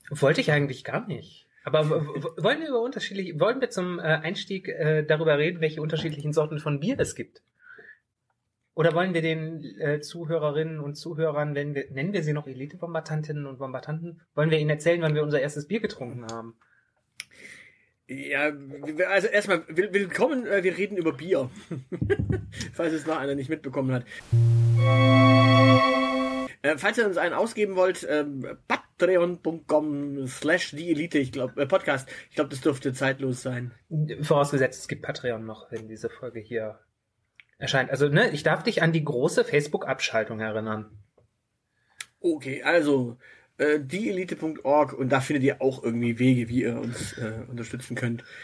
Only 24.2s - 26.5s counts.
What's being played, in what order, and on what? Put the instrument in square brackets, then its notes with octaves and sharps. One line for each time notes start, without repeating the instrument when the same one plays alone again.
[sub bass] A#2
[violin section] C4 E5 C#6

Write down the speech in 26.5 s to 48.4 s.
Äh, falls ihr uns einen ausgeben wollt, ähm, patreon.com slash die Elite, ich glaube, äh, Podcast, ich glaube, das dürfte zeitlos sein. Vorausgesetzt, es gibt Patreon noch, wenn diese Folge hier erscheint. Also, ne, ich darf dich an die große Facebook-Abschaltung erinnern. Okay, also äh, dieelite.org und da findet ihr auch irgendwie Wege, wie ihr uns äh, unterstützen könnt.